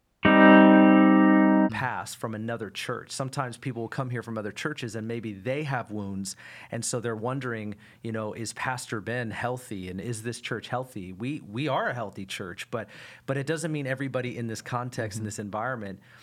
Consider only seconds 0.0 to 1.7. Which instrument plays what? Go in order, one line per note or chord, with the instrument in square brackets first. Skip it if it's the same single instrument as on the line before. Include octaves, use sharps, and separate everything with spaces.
[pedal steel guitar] G3 C4 D#4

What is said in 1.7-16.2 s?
the past from another church. Sometimes people will come here from other churches and maybe they have wounds, and so they're wondering, you know, is Pastor Ben healthy and is this church healthy? We we are a healthy church, but but it doesn't mean everybody in this context mm-hmm. in this environment